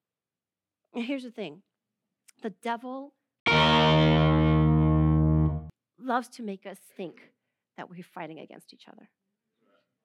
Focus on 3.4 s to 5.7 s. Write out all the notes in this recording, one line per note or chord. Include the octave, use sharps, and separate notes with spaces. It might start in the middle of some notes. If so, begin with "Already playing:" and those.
D#2 A#4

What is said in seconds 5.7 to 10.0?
loves to make us think that we're fighting against each other.